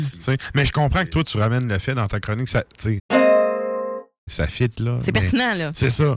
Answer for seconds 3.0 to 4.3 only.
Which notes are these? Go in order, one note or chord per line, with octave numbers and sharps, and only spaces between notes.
G#3 A#3 C4 C5 D#5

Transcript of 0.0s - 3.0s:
aussi. tu sais. Mais je comprends que toi, tu ramènes le fait dans ta chronique, ça, tu sais,